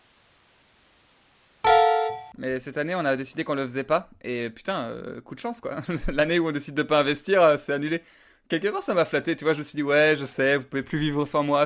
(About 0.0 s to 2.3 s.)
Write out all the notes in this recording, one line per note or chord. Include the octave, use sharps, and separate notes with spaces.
A4 A#4 F5 F#5 A5